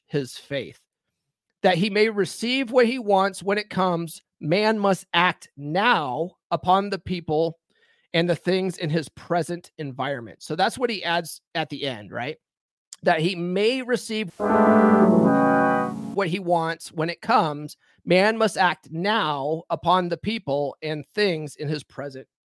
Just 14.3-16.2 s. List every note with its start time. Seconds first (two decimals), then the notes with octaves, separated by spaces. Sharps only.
14.39 G#3 B3 D4 G4 B4 E5
14.50 A3
14.54 G#3
14.67 A3
14.80 G3
14.91 G3
15.02 F#3
15.12 E3
15.21 C#3 C#4 F#4 B4 D#5 G5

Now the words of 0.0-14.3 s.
his faith. That he may receive what he wants when it comes, man must act now upon the people and the things in his present environment. So that's what he adds at the end, right? That he may receive